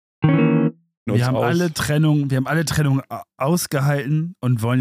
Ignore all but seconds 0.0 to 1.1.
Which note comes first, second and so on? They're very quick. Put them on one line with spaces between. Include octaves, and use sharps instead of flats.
D#3 C#4 E3 A#3